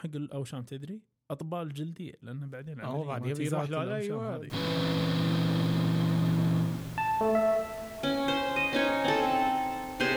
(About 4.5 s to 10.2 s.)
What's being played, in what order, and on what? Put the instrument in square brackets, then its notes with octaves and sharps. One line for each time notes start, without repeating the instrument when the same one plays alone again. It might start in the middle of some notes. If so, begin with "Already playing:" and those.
[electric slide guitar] A#2 E3 C4 C#4 B4
[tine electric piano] A5
A3
E5
[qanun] C#4
C5
D#5
C#4 D#4 C#5
C4 A4
C3 G#4 C5 C#5